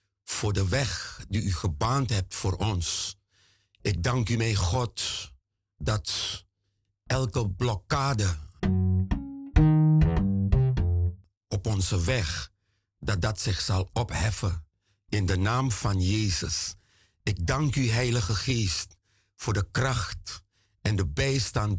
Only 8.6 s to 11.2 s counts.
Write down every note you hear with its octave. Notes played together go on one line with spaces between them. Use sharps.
F#2
C#4
D#3
E2
G2
C3
F2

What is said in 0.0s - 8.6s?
voor de weg die u gebaand hebt voor ons. Ik dank u mijn God dat elke blokkade